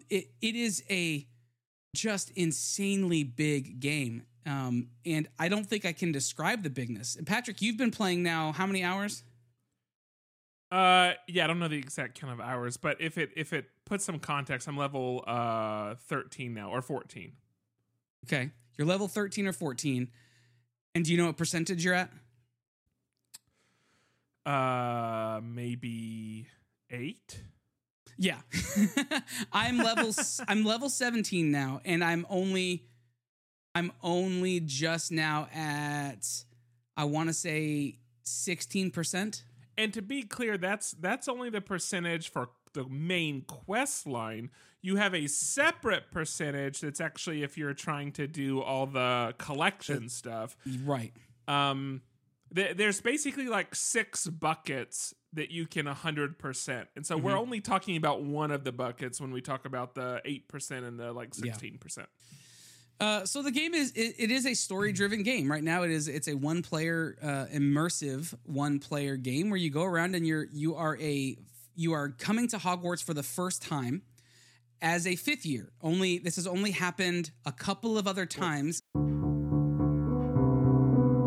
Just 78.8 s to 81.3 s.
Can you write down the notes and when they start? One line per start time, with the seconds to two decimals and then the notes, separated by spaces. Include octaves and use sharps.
78.95 D2
79.22 D2
79.52 D2
79.79 D2
80.07 B3
80.36 C2
80.64 C2
80.93 B3